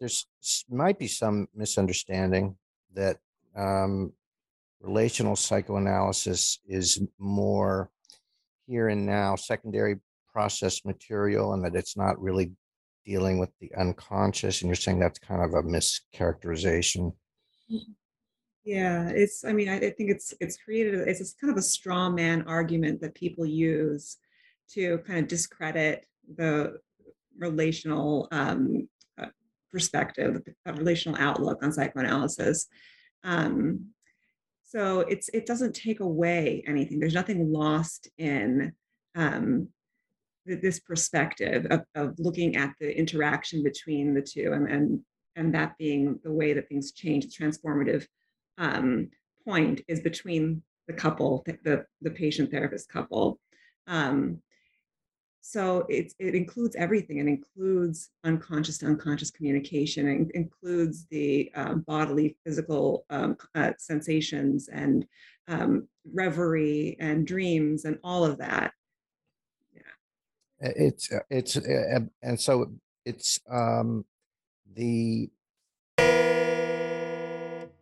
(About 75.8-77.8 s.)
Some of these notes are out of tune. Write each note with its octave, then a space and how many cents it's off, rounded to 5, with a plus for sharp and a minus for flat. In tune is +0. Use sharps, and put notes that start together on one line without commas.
E3 +30 B3 +0 A#4 +35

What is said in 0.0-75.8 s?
there's might be some misunderstanding that um, relational psychoanalysis is more here and now, secondary process material, and that it's not really dealing with the unconscious. And you're saying that's kind of a mischaracterization. Yeah, it's. I mean, I, I think it's it's created. It's kind of a straw man argument that people use to kind of discredit the relational um, uh, perspective, a relational outlook on psychoanalysis. Um, so it's it doesn't take away anything. There's nothing lost in um, this perspective of, of looking at the interaction between the two and, and and that being the way that things change transformative um, point is between the couple the, the, patient therapist couple um, so it, it includes everything. It includes unconscious to unconscious communication. It includes the um, bodily, physical um, uh, sensations and um, reverie and dreams and all of that. It's it's uh, and so it's um, the